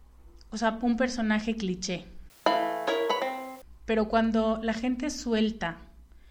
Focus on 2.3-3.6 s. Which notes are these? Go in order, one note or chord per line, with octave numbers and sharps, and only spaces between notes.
E3 A3 F5 B5
E4 A#4 C#5
B4 C#5 B5
C4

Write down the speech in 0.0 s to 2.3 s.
O sea, un personaje cliché.